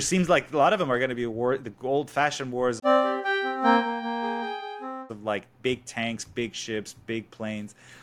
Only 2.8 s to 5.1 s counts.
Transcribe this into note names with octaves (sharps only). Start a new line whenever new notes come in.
C4 D5
G4
G4 G5
C4
A#3 G5
A#3
A#3
G#4
G#4
G#4
C4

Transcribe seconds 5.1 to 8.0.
of like big tanks, big ships, big planes,